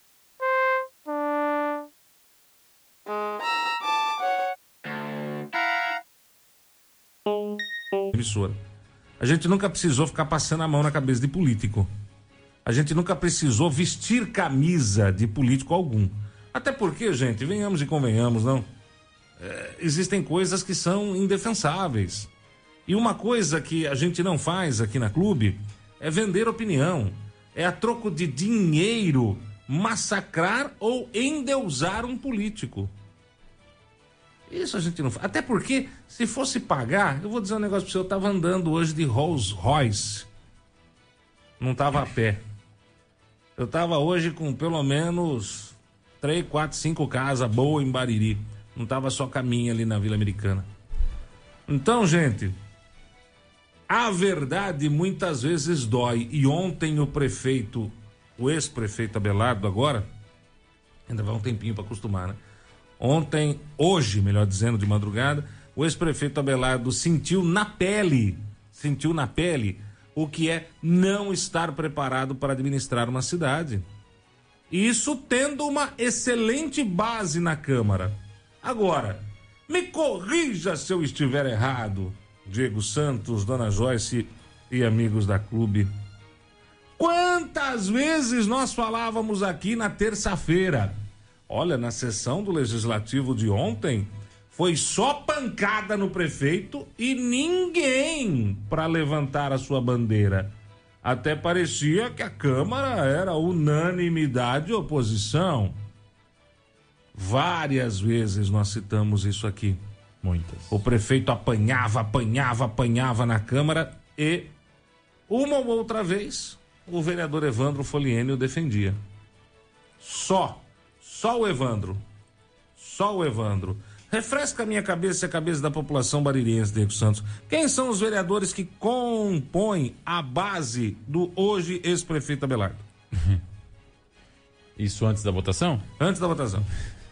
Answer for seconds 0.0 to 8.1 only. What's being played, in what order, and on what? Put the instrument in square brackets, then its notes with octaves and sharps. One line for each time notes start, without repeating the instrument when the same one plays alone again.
[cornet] C5
D4
[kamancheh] G#3
A#5 E6
A5 D6
C#5 F#5
[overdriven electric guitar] D2
[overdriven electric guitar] E4 [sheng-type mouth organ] F5 F#5 A#5
[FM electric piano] G#3
A#6
G3